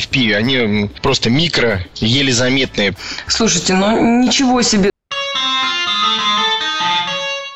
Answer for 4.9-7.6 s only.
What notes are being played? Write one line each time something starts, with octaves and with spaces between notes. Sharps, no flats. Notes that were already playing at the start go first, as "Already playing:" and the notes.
C#5
C4
F4
G#3
A3
G#3
A4
D#4
F3
C#5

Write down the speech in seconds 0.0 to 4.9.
в пиве, они просто микро, еле заметные. Слушайте, ну ничего себе.